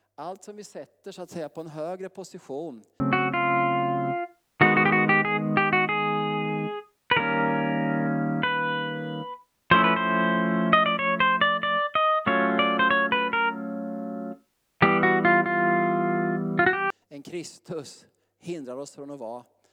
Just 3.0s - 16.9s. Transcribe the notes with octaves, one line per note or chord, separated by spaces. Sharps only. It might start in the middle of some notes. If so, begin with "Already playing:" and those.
Already playing: C#3 F#3 A3 C4
F#4
F4
D#3 G#3 B3 F#4
F#4
G4
F#4
G4
G#4
G4
F#4
G#4
B4
D#3 G3 A#3 C#4 A#4
B4
F3 A3 C#4 E4 C5
B4
C5
D#5
D5
C#5
C5
D5
D5
D#5
F#3 A3 C#4 F4 C#5
D5
C5
C#5
B4
A#4
E3 G3 B3 G4
F#4
F4
F4
F4
F#4
G4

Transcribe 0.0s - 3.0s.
allt som vi sätter så att säga på en högre position